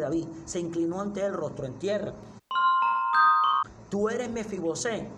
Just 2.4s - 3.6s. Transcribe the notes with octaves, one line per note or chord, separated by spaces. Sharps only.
C6 F6
A#5
D#6 G6
C#6